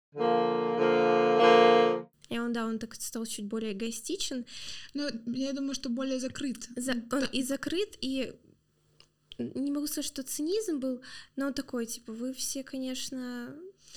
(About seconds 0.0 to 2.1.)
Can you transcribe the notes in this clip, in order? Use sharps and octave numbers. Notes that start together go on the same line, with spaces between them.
D3 F3 A#3
D3 F3 A#3
D3 F3 A#3